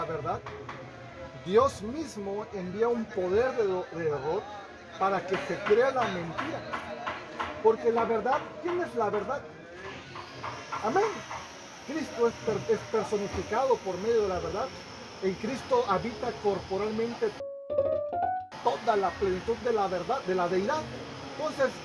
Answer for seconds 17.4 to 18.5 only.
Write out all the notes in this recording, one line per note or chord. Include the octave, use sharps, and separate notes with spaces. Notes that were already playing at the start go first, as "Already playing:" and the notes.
Already playing: C#5
D5
C#5
D#5
D5
F5
F#5